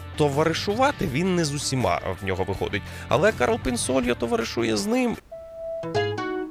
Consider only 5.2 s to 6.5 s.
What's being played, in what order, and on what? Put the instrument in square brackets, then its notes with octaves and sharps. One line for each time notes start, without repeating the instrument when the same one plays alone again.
[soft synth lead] E5
[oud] E3
[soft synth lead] G#2 [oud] G#4 F5
[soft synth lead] D#4 [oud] F#4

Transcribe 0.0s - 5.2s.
товаришувати він не з усіма в нього виходить. Але Карл Пінсольо товаришує з ним.